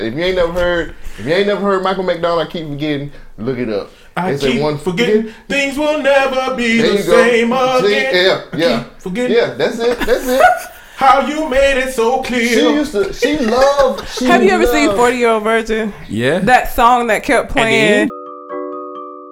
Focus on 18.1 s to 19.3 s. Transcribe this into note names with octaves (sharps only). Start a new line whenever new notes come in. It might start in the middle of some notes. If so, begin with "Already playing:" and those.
Already playing: D4 F#4 B4 D5 D#6 E6
D6
D4 F#4 B4 D5 C#6
D#6
D6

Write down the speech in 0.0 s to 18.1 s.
If you ain't never heard, if you ain't never heard Michael McDonald, I keep forgetting. Look it up. I It's a keep one- forgetting things will never be There the you go. same See? again. Yeah, I yeah, keep forgetting yeah. That's it. That's it. how you made it so clear. She used to. She loved. She Have you ever seen Forty Year Old Virgin? Yeah. That song that kept playing.